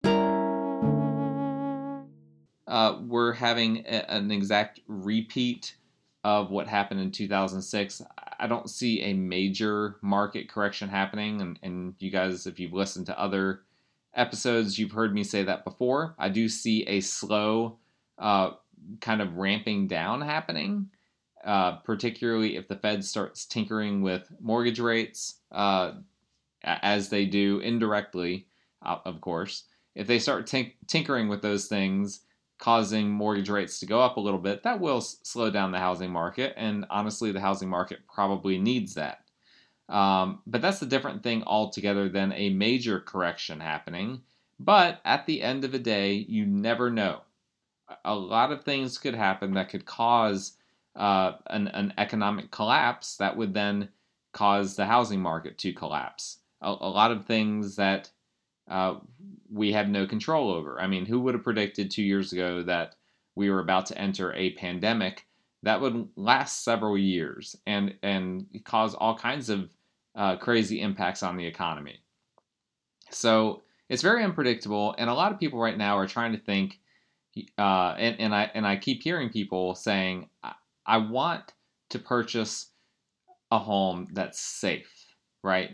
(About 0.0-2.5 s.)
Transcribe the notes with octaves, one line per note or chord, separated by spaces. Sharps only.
G3 C#4 E4 A#4 A#5
D3 A3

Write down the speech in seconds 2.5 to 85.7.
uh, we're having a, an exact repeat of what happened in 2006. I don't see a major market correction happening. And, and you guys, if you've listened to other episodes, you've heard me say that before. I do see a slow uh, kind of ramping down happening, uh, particularly if the Fed starts tinkering with mortgage rates, uh, as they do indirectly, uh, of course. If they start tink- tinkering with those things, causing mortgage rates to go up a little bit, that will s- slow down the housing market. And honestly, the housing market probably needs that. Um, but that's a different thing altogether than a major correction happening. But at the end of the day, you never know. A lot of things could happen that could cause uh, an, an economic collapse that would then cause the housing market to collapse. A, a lot of things that uh, we have no control over. I mean, who would have predicted two years ago that we were about to enter a pandemic that would last several years and and cause all kinds of uh, crazy impacts on the economy? So it's very unpredictable, and a lot of people right now are trying to think. Uh, and, and I and I keep hearing people saying, I, I want to purchase a home that's safe right?